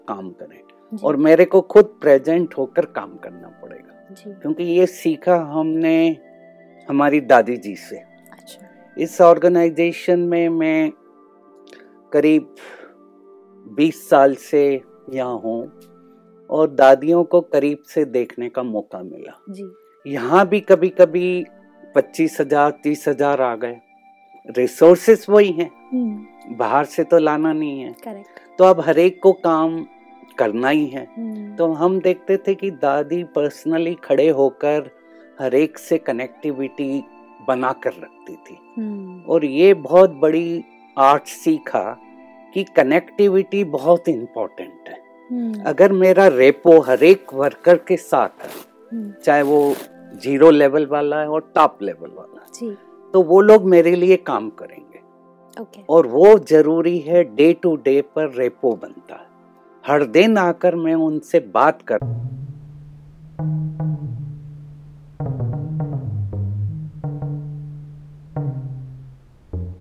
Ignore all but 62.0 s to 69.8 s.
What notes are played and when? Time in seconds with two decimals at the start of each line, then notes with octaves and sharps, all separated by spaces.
62.02 C3
62.06 A#2
62.24 C3
62.42 D3
63.13 D#3
63.39 D#3
63.80 D#3
63.93 D3
64.07 A#2
64.19 D3
65.20 D3
65.26 C3
65.40 A#2
65.53 D3
65.66 D#3
65.80 D3
65.93 C3
66.06 G#2
66.19 G2
66.33 G2
66.50 G#2
66.69 D#3
66.86 D3
67.04 D3
67.22 D3
68.27 D#3
68.36 D3
68.46 C3
69.53 F2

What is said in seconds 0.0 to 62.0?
काम करें। और मेरे को खुद प्रेजेंट होकर काम करना पड़ेगा। क्योंकि ये सीखा हमने हमारी दादी जी से। अच्छा। इस ऑर्गेनाइजेशन में मैं करीब 20 साल से यहाँ हूँ और दादियों को करीब से देखने का मौका मिला। जी। यहाँ भी कभी कभी पच्चीस हज़ार तीस हज़ार आ गए। रिसोर्सेस वही हैं। हम्म। बाहर से तो लाना नहीं है। करेक्ट तो अब हर एक को काम करना ही है। हम्म। तो हम देखते थे कि दादी पर्सनली खड़े होकर हर एक से कनेक्टिविटी बना कर रखती थी। हम्म। और ये बहुत बड़ी आर्ट सीखा। कि कनेक्टिविटी बहुत इम्पोर्टेंट है। हम्म। अगर मेरा रेपो हर एक वर्कर के साथ है हम्म, चाहे वो ज़ीरो लेवल वाला है और टॉप लेवल वाला जी। तो वो लोग मेरे लिए काम करेंगे। ओके और वो ज़रूरी है डे टू डे पर रेपो बनता है। हर दिन आकर मैं उनसे बात कर